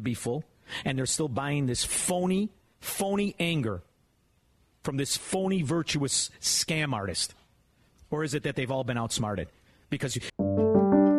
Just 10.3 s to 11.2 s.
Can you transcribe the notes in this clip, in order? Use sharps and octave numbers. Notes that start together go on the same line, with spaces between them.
G2
A3
G3
D4